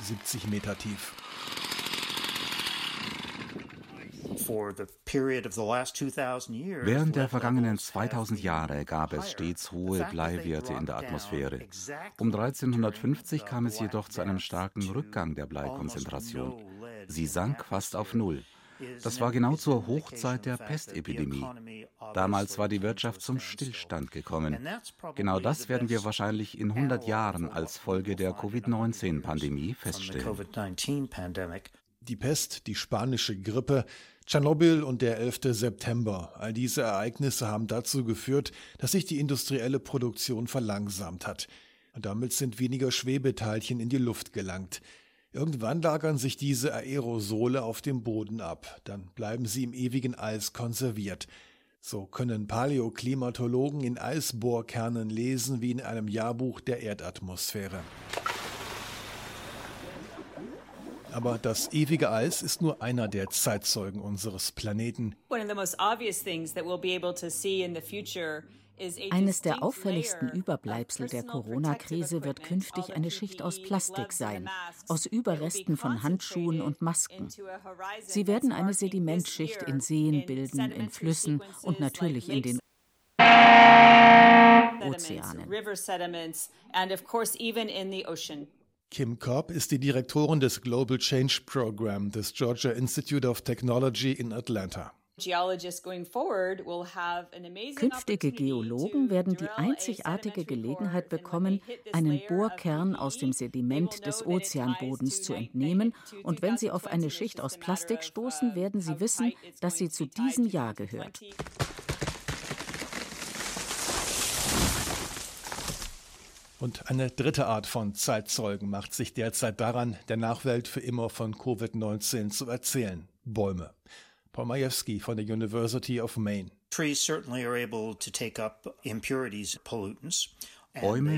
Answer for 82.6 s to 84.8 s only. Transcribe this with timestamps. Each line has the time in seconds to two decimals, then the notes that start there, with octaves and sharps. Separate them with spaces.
83.20 A#3 C4